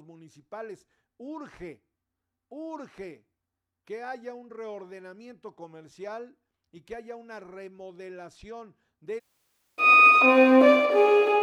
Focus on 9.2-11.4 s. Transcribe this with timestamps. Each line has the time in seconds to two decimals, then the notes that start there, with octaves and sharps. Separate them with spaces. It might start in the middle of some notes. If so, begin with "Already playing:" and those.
9.81 D#6
10.25 C4
10.64 D5
10.93 G#4